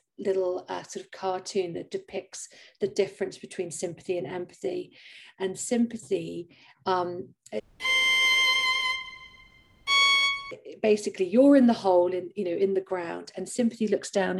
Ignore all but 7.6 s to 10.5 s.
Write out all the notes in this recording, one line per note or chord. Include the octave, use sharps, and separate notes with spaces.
C6
C#6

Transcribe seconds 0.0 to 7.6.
little uh, sort of cartoon that depicts the difference between sympathy and empathy. And sympathy, um,